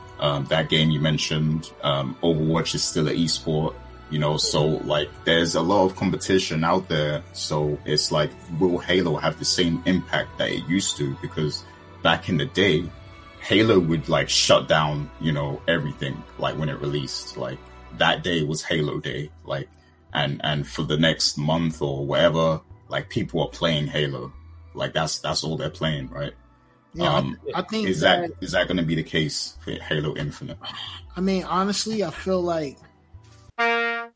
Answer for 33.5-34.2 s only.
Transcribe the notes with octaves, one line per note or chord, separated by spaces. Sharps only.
A#3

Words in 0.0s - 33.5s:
um, that game you mentioned. Um, Overwatch is still an esport, you know. So like, there's a lot of competition out there. So it's like, will Halo have the same impact that it used to? Because back in the day, Halo would like shut down, you know, everything. Like when it released, like that day was Halo Day, like, and and for the next month or whatever, like people are playing Halo, like that's that's all they're playing, right? Yeah, I- um, I, think is that is that going to be the case for Halo Infinite? I mean, honestly, I feel like